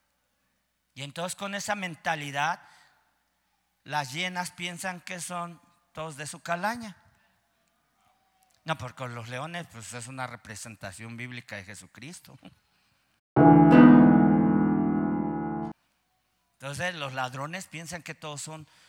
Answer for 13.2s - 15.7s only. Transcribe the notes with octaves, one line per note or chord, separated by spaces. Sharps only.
D2 E3
G#2 B3 D#4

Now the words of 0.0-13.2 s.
Y entonces con esa mentalidad, las llenas piensan que son todos de su calaña. No, porque los leones pues es una representación bíblica de Jesucristo.